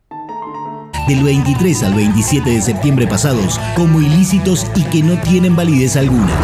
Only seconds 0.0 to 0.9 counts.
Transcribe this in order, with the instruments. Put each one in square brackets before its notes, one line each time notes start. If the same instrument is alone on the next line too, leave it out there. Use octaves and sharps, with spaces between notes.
[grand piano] D#3 A5
A3 A#5
D3 C6
A#5
A3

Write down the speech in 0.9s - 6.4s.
del 23 al 27 de septiembre pasados como ilícitos y que no tienen validez alguna.